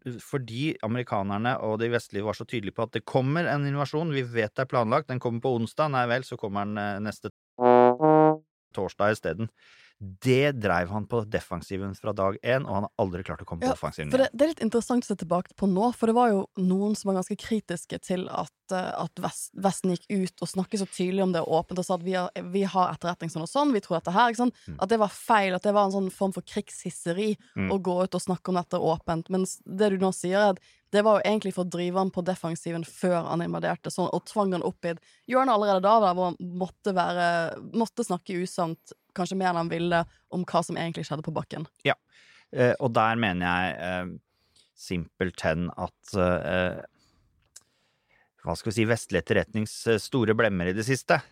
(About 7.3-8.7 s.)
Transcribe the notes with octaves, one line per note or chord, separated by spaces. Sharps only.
B2
D#3